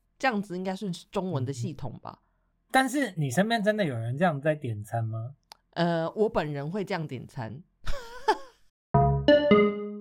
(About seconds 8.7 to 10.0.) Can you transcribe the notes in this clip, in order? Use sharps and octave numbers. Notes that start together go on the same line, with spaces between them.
C#2
D4
G#3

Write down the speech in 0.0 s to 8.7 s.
这样子应该是中文的系统吧？但是你身边真的有人这样在点餐吗？呃，我本人会这样点餐，